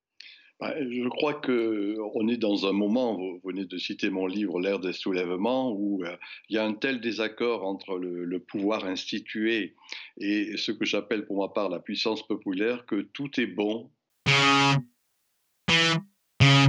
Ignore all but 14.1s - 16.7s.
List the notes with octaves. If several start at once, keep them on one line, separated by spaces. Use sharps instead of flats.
C#3
E3
C#3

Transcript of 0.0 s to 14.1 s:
Bah, je crois qu'on est dans un moment, vous venez de citer mon livre L'ère des soulèvements, où euh, il y a un tel désaccord entre le pouvoir institué et ce que j'appelle pour ma part la puissance populaire que tout est bon